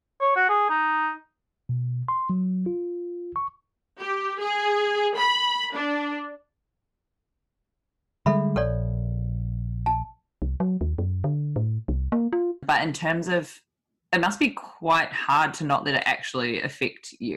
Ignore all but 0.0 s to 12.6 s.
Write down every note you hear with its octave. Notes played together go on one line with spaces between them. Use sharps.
C#5
F#4
G#4
D#4
B2
C6
F#3
F4
C#6
G4
G#4
B5
D4
D3 G3 G#3 A4 E5 B5
A#1 A4 C#5 D5
A5
C2
F#3
D#2
F#2
D3
A2
C2
A#3
F4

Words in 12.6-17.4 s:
But in terms of it must be quite hard to not let it actually affect you.